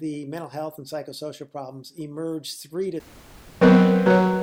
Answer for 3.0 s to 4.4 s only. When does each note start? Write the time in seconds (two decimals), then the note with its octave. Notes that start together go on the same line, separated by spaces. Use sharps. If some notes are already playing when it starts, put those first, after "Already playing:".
3.61 F#3 B3 C4 A#4 D#5
4.06 F#3 B4 C#5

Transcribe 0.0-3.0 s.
the mental health and psychosocial problems emerge three to